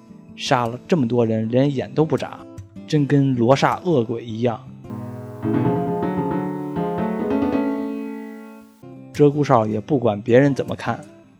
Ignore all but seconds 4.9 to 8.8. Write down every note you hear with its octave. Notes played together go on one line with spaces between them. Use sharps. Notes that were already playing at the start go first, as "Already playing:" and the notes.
Already playing: G#2 B2
A2 C#3
B2 D3
C#3 F3
C#3 F3
F3 G#3
D3 F#3
C#3 F3
D3 F#3
F3 G#3
F#3 A3
G#3 B3
A3 C#4
B3 D4
A3 C#4